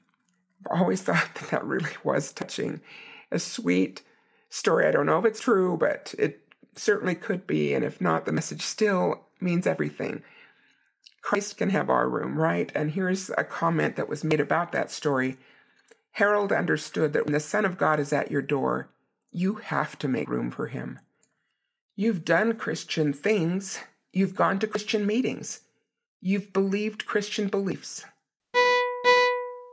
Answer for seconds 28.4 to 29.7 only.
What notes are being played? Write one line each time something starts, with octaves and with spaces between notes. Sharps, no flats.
B4
B4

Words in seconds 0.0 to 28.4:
I've always thought that that really was touching. A sweet story. I don't know if it's true, but it certainly could be. And if not, the message still means everything. Christ can have our room, right? And here's a comment that was made about that story. Harold understood that when the Son of God is at your door, you have to make room for him. You've done Christian things. You've gone to Christian meetings. You've believed Christian beliefs.